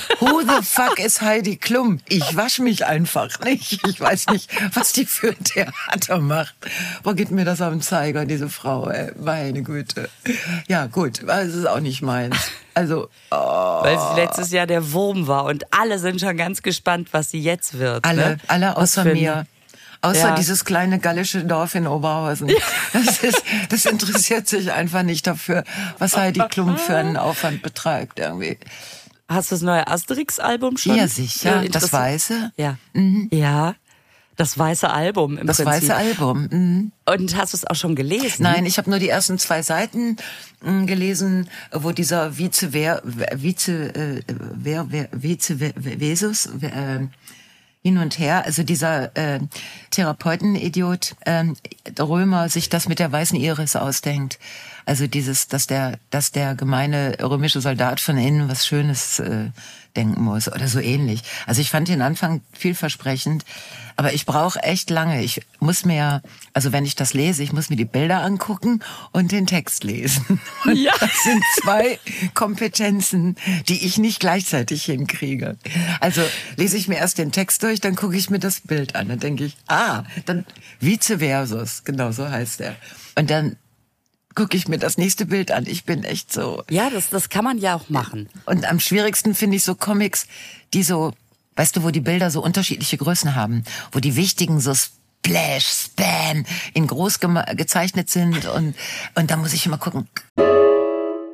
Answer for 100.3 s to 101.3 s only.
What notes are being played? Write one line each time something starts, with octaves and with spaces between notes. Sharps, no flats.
E4 F4 G#4 C#5 D5 E5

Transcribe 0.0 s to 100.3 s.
Who the fuck is Heidi Klum? Ich wasche mich einfach nicht. Ich weiß nicht, was die für ein Theater macht. Wo geht mir das am Zeiger, diese Frau? Ey? Meine Güte. Ja, gut, es ist auch nicht meins. Also, oh. Weil sie letztes Jahr der Wurm war und alle sind schon ganz gespannt, was sie jetzt wird. Alle, ne? alle außer mir. Außer Ja. dieses kleine gallische Dorf in Oberhausen. Das, ist, das interessiert sich einfach nicht dafür, was Heidi Klum für einen Aufwand betreibt irgendwie. Hast du das neue Asterix-Album schon? Ja, sicher. Äh, Das Weiße. Ja. Ja. Das weiße Album im Das Prinzip. weiße Album. Mhm. Und hast du es auch schon gelesen? Nein, ich habe nur die ersten zwei Seiten mh, gelesen, wo dieser Vize Wer, Vize äh, Wer, Wer, Vize Vesus äh, hin und her, also dieser äh, Therapeutenidiot ähm, Römer sich das mit der weißen Iris ausdenkt. Also dieses, dass der, dass der gemeine römische Soldat von innen was Schönes äh, denken muss oder so ähnlich. Also ich fand den Anfang vielversprechend, aber ich brauche echt lange. Ich muss mir, also wenn ich das lese, ich muss mir die Bilder angucken und den Text lesen. Und Ja. Das sind zwei Kompetenzen, die ich nicht gleichzeitig hinkriege. Also lese ich mir erst den Text durch, dann gucke ich mir das Bild an. Dann denke ich, ah, dann vice versus, genau so heißt er. Und dann gucke ich mir das nächste Bild an. Ich bin echt so. Ja, das, das kann man ja auch machen. Und am schwierigsten finde ich so Comics, die so, weißt du, wo die Bilder so unterschiedliche Größen haben, wo die wichtigen so Splash, Spam in groß gezeichnet sind und und da muss ich immer gucken,